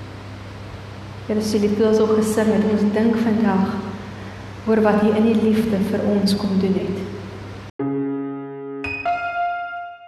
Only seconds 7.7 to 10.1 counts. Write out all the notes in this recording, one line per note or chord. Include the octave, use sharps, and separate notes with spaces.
C#3
D#7
F5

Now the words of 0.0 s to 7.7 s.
Here sê dit ook gesing het ons dink vandag oor wat U in die liefde vir ons kom doen het.